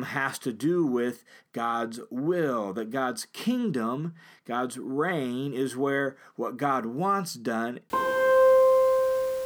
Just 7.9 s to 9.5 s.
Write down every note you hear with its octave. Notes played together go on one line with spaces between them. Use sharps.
C5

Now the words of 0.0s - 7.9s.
has to do with God's will, that God's kingdom, God's reign, is where what God wants done